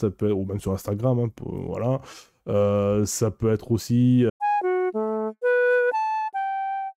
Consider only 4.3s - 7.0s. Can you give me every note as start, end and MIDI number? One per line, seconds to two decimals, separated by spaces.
4.41 4.62 80
4.62 4.89 66
4.94 5.28 57
5.43 5.92 71
5.93 6.28 81
6.34 6.88 79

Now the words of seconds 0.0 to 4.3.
ça peut, ou même sur Instagram, hein, voilà. ça peut être aussi